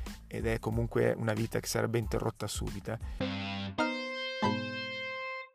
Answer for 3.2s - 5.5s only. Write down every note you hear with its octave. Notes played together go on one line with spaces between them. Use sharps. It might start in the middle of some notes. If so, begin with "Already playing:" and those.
G2 C4
B3 D#4 C5 F6
G#2 B2 G#3 A5 B5 G6